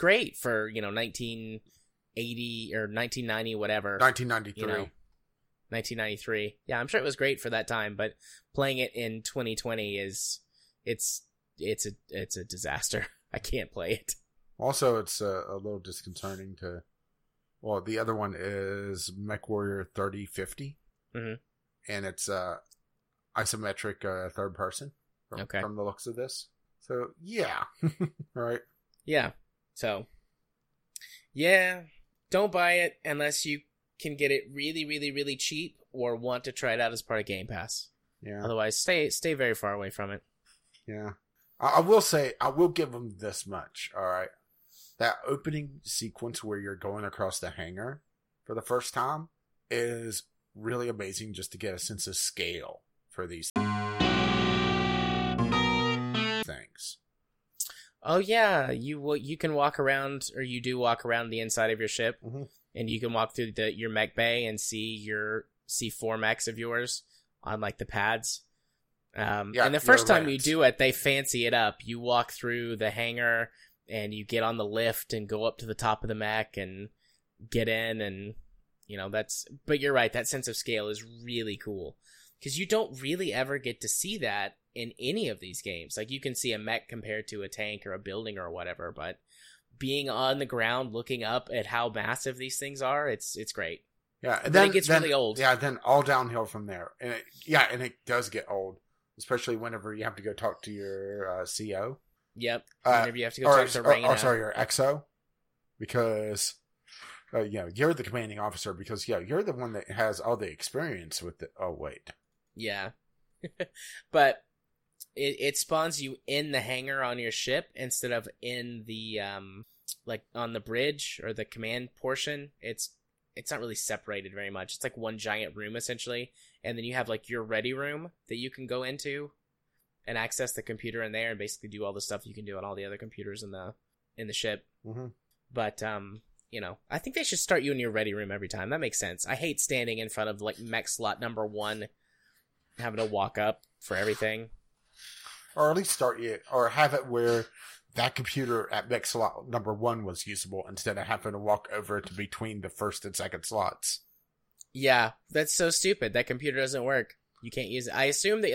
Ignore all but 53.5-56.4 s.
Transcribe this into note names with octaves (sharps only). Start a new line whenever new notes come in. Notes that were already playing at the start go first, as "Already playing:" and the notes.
G#2
B1 A2 F#4 G4
A#2
B2 A#4 D#6
A3